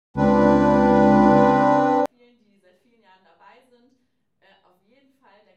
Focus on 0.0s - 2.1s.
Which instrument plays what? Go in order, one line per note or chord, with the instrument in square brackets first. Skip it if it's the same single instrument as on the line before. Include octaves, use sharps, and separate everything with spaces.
[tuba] C#2 [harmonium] C4 D4 B4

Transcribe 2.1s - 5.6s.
vielen, die seit vielen Jahren dabei sind, äh, auf jeden Fall der